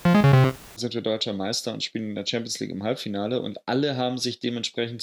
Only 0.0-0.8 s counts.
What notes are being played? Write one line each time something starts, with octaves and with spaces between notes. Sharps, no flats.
F3
G#3
C#3
C3